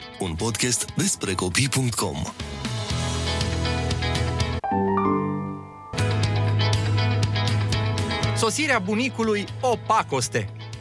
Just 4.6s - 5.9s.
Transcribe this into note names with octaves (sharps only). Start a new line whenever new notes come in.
G5
G2 A5
A#5
D6
D3 C6